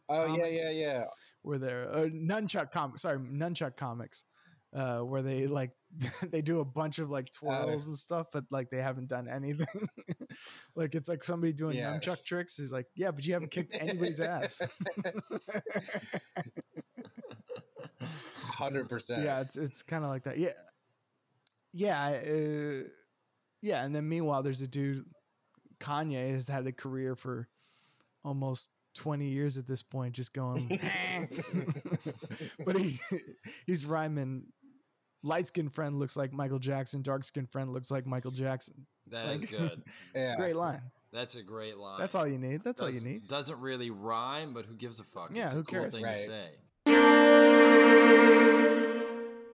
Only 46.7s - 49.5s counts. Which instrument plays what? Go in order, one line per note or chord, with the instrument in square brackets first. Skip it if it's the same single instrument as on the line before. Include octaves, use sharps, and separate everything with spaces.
[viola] A#3 C4 [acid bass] D4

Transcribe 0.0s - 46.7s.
Oh yeah, comics, yeah, yeah. Where they're uh, nunchuck comics, sorry, nunchuck comics. Uh, where they like they do a bunch of like twirls and stuff, but like they haven't done anything. like it's like somebody doing Yeah. nunchuck tricks. He's like, yeah, but you haven't kicked anybody's ass. Hundred percent. yeah, it's it's kind of like that. Yeah, yeah, uh, yeah. And then meanwhile, there's a dude. Kanye has had a career for almost 20 years at this point, just going. but he he's rhyming. Light skinned friend looks like Michael Jackson. Dark skinned friend looks like Michael Jackson. That is like- good. yeah. Great line. That's a great line. That's all you need. That's all you need. Doesn't really rhyme, but who gives a fuck? Yeah, it's a who cool cares? thing Right. to say.